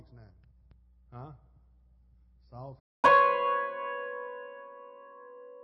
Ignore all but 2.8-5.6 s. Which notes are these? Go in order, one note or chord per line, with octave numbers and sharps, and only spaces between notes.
B4 C#5 C6